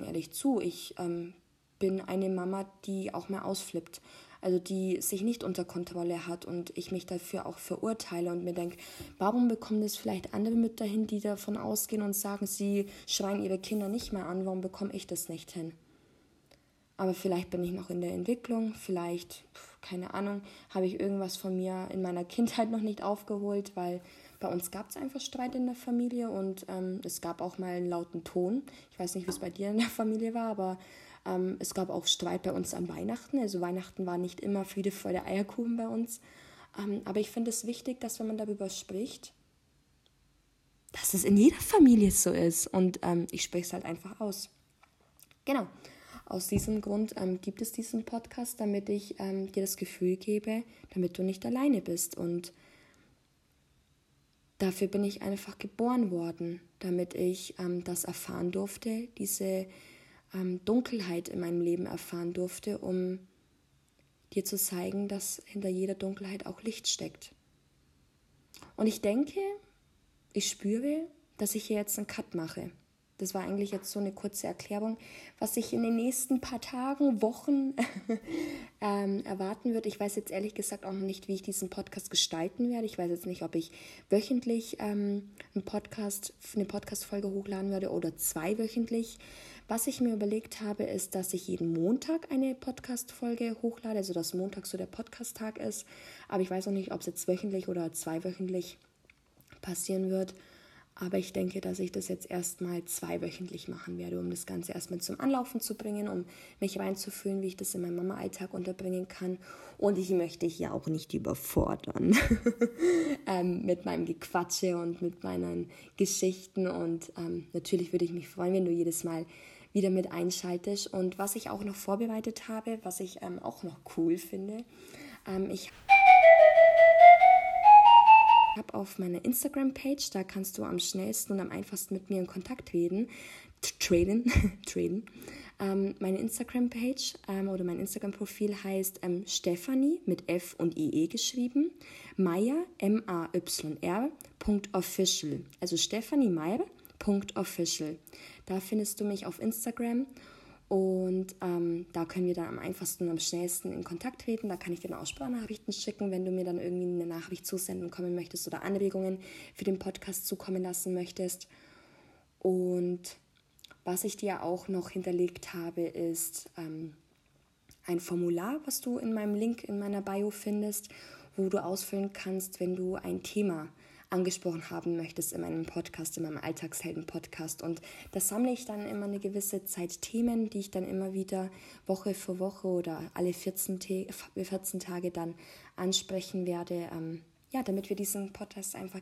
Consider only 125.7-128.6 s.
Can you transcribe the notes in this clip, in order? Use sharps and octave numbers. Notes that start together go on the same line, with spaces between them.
G5
F#5
E5
D#5
E5
E5
F5
F#5
G#5
A#5
A5
A#5